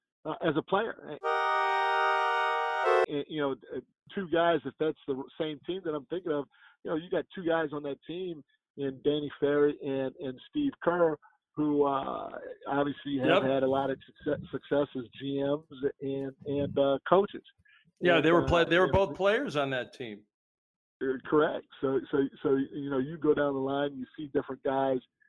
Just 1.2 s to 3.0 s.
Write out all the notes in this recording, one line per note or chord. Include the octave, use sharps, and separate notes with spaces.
G4 A#4 D#5 F#5
F#4 A4 C5 E5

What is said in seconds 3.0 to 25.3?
And, you know, uh, two guys. If that's the same team that I'm thinking of, you know, you got two guys on that team in Danny Ferry and and Steve Kerr who uh, obviously have yep. had a lot of success, success as GMs and and uh, coaches. Yeah, and, they were play- they were both players on that team. Uh, correct. So so so you know you go down the line, you see different guys,